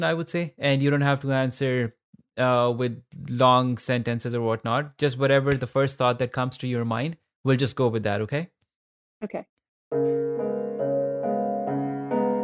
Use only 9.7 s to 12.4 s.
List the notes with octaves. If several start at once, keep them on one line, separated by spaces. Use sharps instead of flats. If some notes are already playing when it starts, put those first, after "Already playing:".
C#3 A#4
G#3 B3 B4
C#3 C#5
G#3 B3 F5
C#3 F#5
G#3 B3 A#5